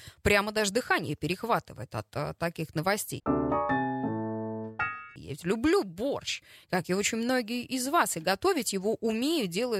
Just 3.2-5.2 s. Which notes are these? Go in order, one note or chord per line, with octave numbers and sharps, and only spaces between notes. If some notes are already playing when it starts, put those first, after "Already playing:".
D2 C3 D4 D6 E6
D5 G#5 A#5 C#6 D#6
C3 G#5 A6
A2 A3
D#6 F6 G#6 A#6 C#7 E7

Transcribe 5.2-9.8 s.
Я ведь люблю борщ, как и очень многие из вас, и готовить его умею, делаю